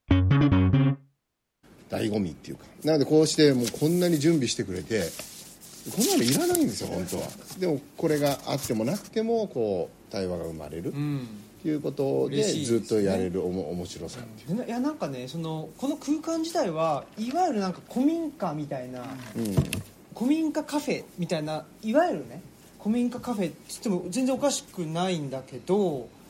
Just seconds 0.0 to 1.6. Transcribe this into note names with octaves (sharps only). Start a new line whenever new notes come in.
F#2 C#4
C#3 C#4
D4
F#2 C#4
C#3 C4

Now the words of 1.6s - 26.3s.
醍醐味っていうか。なのでこうしてもうこんなに準備してくれてこんなのいらないんですよ本当は。でもこれがあってもなくてもこう対話が生まれる。うん。っていうことでずっとやれるおも面白さっていう。いやなんかねそのこの空間自体はいわゆるなんか古民家みたいなうん古民家カフェみたいないわゆるね古民家カフェって言っても全然おかしくないんだけど